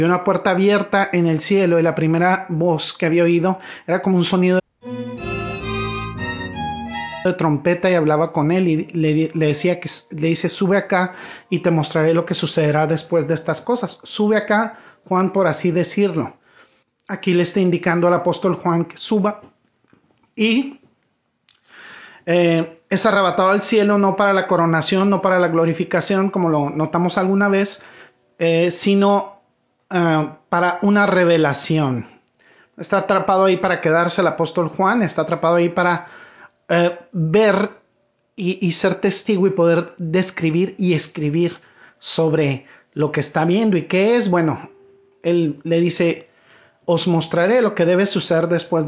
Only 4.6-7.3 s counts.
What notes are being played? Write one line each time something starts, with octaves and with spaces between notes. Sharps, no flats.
A#2 B3 B4
A1 D2 F3 G3 F4 E6
A1 G4 C6 D#6
F#2 B2 F#3 A#5 E6 A#6
D#2 G#5
E5 G#5 A#5